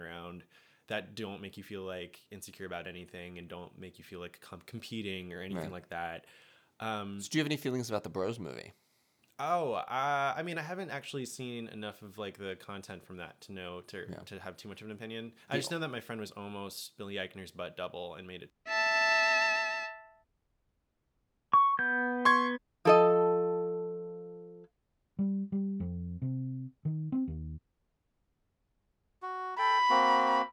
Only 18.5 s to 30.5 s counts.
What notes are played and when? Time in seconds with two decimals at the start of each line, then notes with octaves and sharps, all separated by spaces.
18.68 E5 A5
21.53 C#6
21.79 B3 G6
22.25 C6 C#6 G#6
22.85 F3 A4 D#5
25.19 G3
25.52 G3
25.80 F2
26.22 C3
26.85 D#3
27.12 C4
27.28 D#2
29.22 F#4
29.58 A4 G5 B5
29.90 A#3 C4 F#4